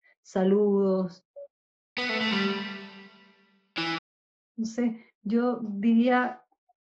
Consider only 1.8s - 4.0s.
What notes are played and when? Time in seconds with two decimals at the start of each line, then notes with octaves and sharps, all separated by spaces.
1.98 B3
2.09 A3
2.21 A3
2.32 G3
3.78 E3